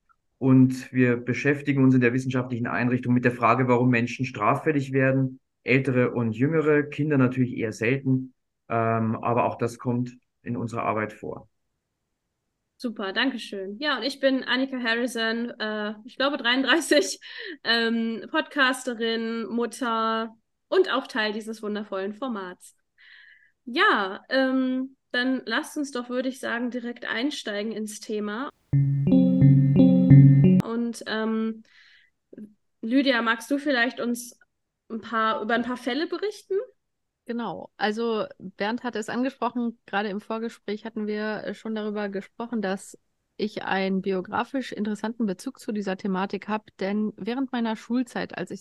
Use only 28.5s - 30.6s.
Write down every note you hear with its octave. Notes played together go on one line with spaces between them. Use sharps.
C#3
F#3 C4
C#3
F#3 C4
C#3
F#3